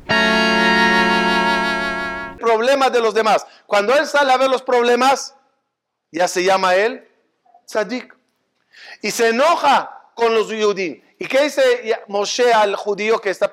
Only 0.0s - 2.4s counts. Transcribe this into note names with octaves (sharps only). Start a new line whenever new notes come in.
F#3 A3 C#4 F4 A#5